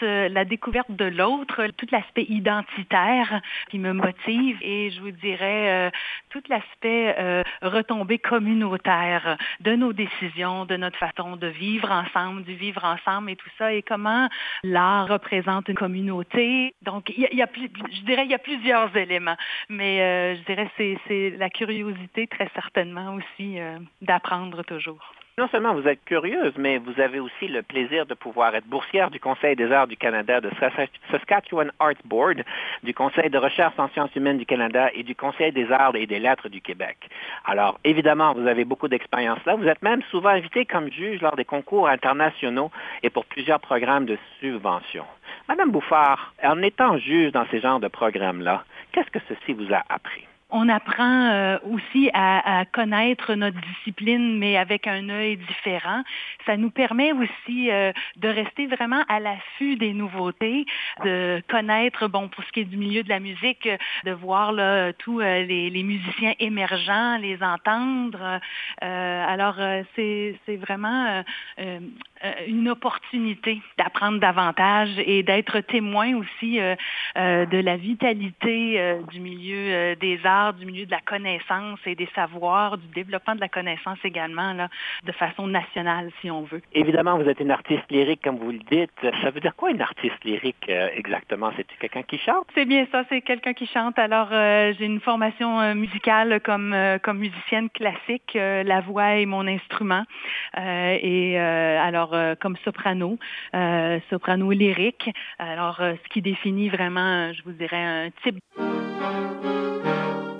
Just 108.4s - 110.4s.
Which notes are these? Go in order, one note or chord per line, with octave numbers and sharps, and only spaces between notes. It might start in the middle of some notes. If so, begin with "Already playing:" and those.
D#3 G3 A#3 G4
G3 C#4
G3 C#4 G#4
D#3 G3 C#4 A#4